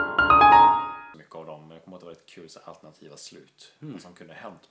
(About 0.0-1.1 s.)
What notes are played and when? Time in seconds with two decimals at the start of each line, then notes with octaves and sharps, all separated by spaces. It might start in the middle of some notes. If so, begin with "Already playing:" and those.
Already playing: F6
0.19 F6
0.30 D#6
0.41 G#5
0.52 A#5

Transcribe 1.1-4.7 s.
mycket av dem men jag kommer ihåg att det var ett kul så alternativa slut. Vad som kunde ha hänt